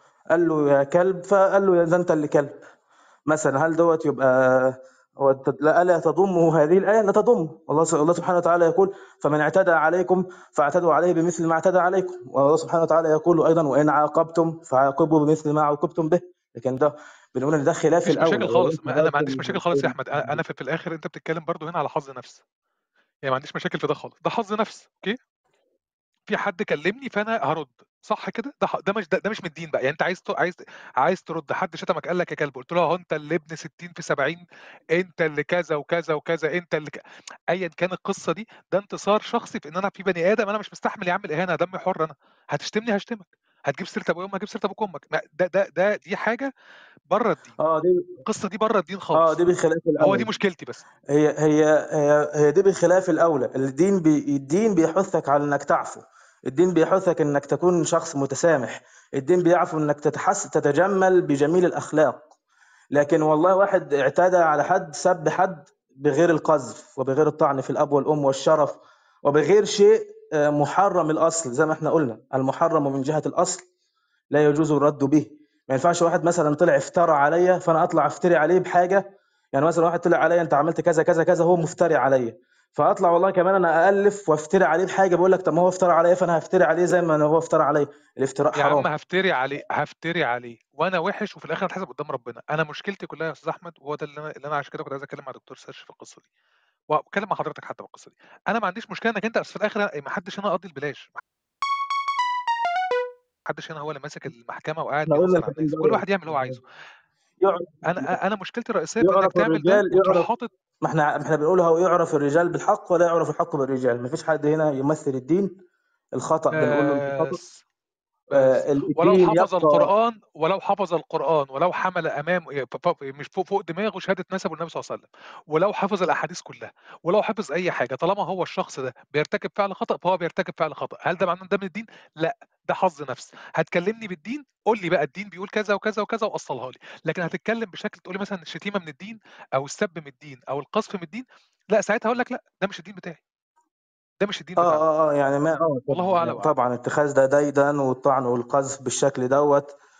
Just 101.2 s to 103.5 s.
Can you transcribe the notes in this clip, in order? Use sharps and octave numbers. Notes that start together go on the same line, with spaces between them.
C#6
C#6
C#6
B5
A#5
F5
F#5
B4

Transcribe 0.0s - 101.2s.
قال له يا كلب فقال له ده أنت اللي كلب. مثلا هل دوت يبقى هو الت- لا- ألا تضمه هذه الآية؟ لا تضم الله الله سبحانه وتعالى يقول فمن اعتدى عليكم فاعتدوا عليه بمثل ما اعتدى عليكم. والله سبحانه وتعالى يقول أيضا وإن عاقبتم فعاقبوا بمثل ما عوقبتم به. لكن ده بنقول ان ده خلاف مفيش الاولى مشاكل خالص. ما أنا ما عنديش مشاكل خالص يا أحمد. أنا في, في الآخر أنت بتتكلم برضه هنا على حظ نفس. يعني ما عنديش مشاكل في ده خالص. ده حظ نفس. أوكي؟ في حد كلمني فأنا هرد. صح كده؟ ده ده مش ده, ده مش من الدين بقى. يعني أنت عايز عايز عايز ترد. حد شتمك قال لك يا كلب. قلت له هو أنت اللي ابن 60 في 70 أنت اللي كذا وكذا وكذا. أنت اللي ك... ايا كان القصة دي ده انتصار شخصي في إن أنا في بني آدم أنا مش مستحمل يا عم الإهانة. دمي حر أنا. هتشتمني؟ هشتمك. هتجيب سيرة أبويا وامك هجيب سيرة أبوك وأمك. ده ده ده دي حاجة بره الدين. آه دي القصة دي بره الدين آه خالص. دي بخلاف هو الاولى دي مشكلتي بس. هي هي هي, هي دي بخلاف الاولى الدين بي الدين بيحثك على إنك تعفو. الدين بيحثك إنك تكون شخص متسامح. الدين بيعفو إنك تتحس تتجمل بجميل الأخلاق. لكن والله واحد اعتدى على حد سب حد بغير القذف وبغير الطعن في الأب والأم والشرف وبغير شيء آه، محرم الأصل زي ما إحنا قلنا المحرم من جهة الأصل لا يجوز الرد به. ما ينفعش واحد مثلا طلع افترى عليا فأنا أطلع أفتري عليه بحاجة. يعني مثلا واحد طلع عليا أنت عملت كذا كذا كذا هو مفتري عليا. فأطلع والله كمان أنا الف وأفتري عليه بحاجة بقول لك طب ما هو افترى عليا فأنا هفتري عليه زي ما هو افترى عليا. الافتراء يا عم حرام. هفتري عليه هفتري عليه. وأنا وحش وفي الآخر هتحاسب قدام ربنا. أنا مشكلتي كلها يا أستاذ احمد وهو ده اللي أنا اللي أنا عشان كده كنت عايز أتكلم مع دكتور سيرش في القصة دي. وأتكلم مع حضرتك حتى بالقصة دي. أنا ما عنديش مشكلة إنك أنت بس في الآخر ما حدش هنا قاضي البلاش ما